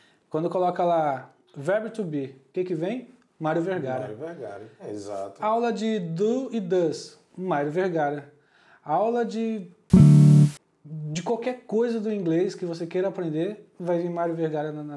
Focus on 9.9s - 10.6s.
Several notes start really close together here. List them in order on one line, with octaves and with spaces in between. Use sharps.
F#3 A3 D3